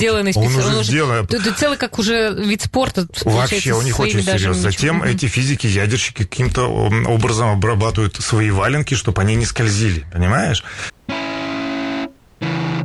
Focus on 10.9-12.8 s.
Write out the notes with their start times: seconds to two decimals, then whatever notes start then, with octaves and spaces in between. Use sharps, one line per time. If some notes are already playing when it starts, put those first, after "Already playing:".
11.09 C#4 E4
12.42 C#3 E3